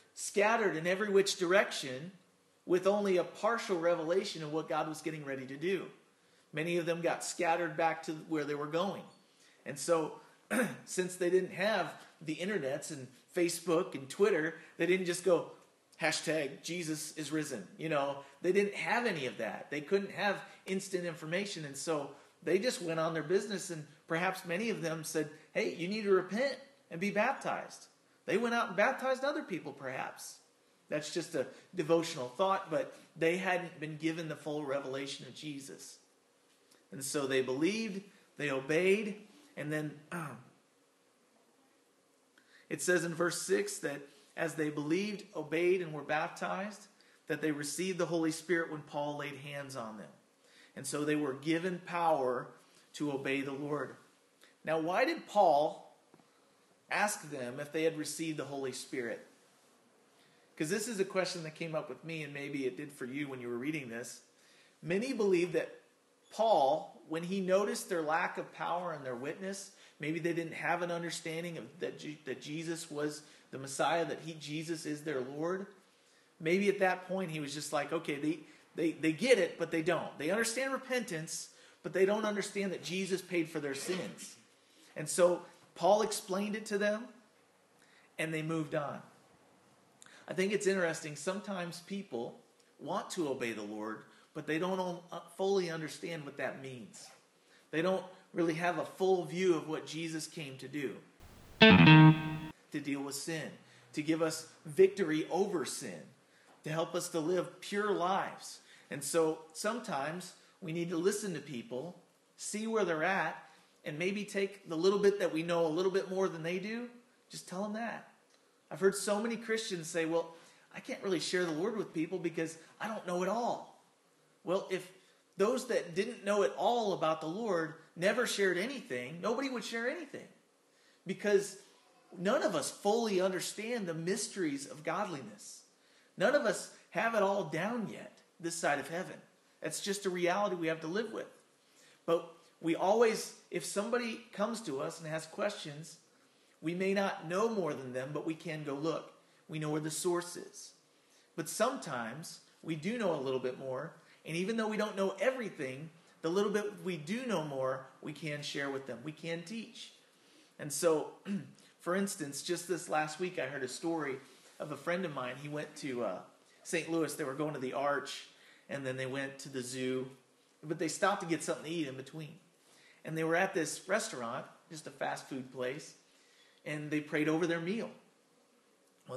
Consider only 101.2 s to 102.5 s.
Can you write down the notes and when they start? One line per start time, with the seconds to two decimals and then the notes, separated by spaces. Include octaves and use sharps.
101.62 A3
101.70 F#2
101.78 E2
101.87 D#3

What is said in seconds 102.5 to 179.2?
to deal with sin, to give us victory over sin, to help us to live pure lives. And so sometimes we need to listen to people, see where they're at, and maybe take the little bit that we know a little bit more than they do, just tell them that. I've heard so many Christians say, well, I can't really share the Lord with people because I don't know it all. Well, if those that didn't know at all about the Lord never shared anything, nobody would share anything. Because none of us fully understand the mysteries of godliness. None of us have it all down yet this side of heaven. That's just a reality we have to live with. But we always, if somebody comes to us and has questions, we may not know more than them, but we can go look. We know where the source is. But sometimes we do know a little bit more, and even though we don't know everything, the little bit we do know more, we can share with them. We can teach. And so, for instance, just this last week, I heard a story of a friend of mine. He went to uh, St. Louis. They were going to the Arch, and then they went to the zoo, but they stopped to get something to eat in between. And they were at this restaurant, just a fast food place, and they prayed over their meal. Well,